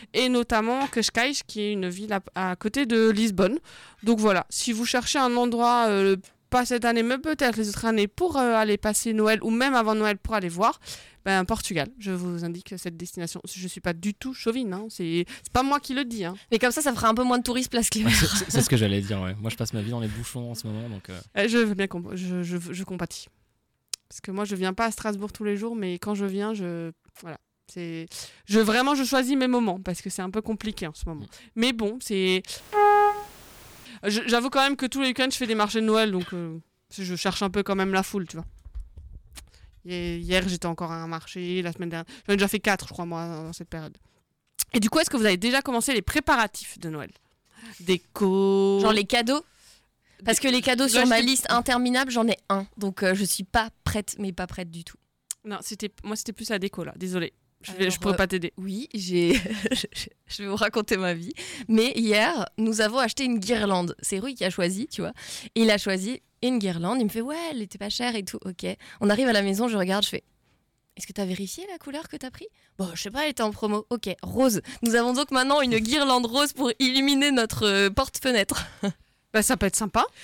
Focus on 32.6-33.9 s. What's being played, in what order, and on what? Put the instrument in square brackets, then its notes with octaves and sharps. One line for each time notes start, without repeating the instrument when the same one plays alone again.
[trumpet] G#4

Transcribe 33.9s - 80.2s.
j'avoue quand même que tous les week-ends je fais des marchés de Noël donc euh, je cherche un peu quand même la foule, tu vois. Hier, hier, j'étais encore à un marché, la semaine dernière, j'en ai déjà fait quatre, je crois moi dans cette période. Et du coup, est-ce que vous avez déjà commencé les préparatifs de Noël? Déco Genre les cadeaux? Parce que les cadeaux sur Là, ma liste interminable, j'en ai un. Donc euh, je suis pas prête, mais pas prête du tout. Non, c'était moi c'était plus la déco là, désolé. Je, vais- Alors, je pourrais euh, pas t'aider. Oui, j'ai. je vais vous raconter ma vie. Mais hier, nous avons acheté une guirlande. C'est Rui qui a choisi, tu vois. Il a choisi une guirlande. Il me fait ouais, elle était pas chère et tout. Ok. On arrive à la maison, je regarde, je fais. Est-ce que tu as vérifié la couleur que tu as pris? Bon, je sais pas, elle était en promo. Ok, rose. Nous avons donc maintenant une guirlande rose pour illuminer notre euh, porte-fenêtre. Bah, ça peut être sympa.